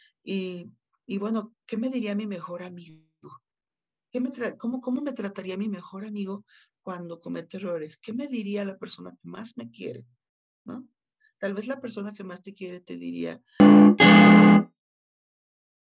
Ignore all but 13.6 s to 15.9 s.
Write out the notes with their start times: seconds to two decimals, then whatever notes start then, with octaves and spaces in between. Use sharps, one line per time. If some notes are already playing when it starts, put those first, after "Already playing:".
Already playing: G#3 D4 F4 B4 D5
14.00 F3 G#3 B3 D4 G#4